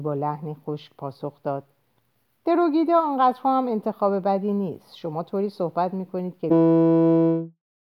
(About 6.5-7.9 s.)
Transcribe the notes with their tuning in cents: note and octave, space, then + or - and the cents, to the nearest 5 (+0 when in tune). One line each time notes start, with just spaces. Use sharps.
E3 +0